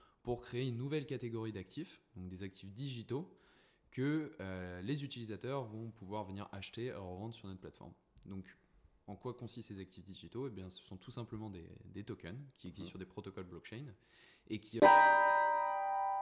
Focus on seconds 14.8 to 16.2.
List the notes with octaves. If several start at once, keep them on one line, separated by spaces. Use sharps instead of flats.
G5 A#5 B5 D#6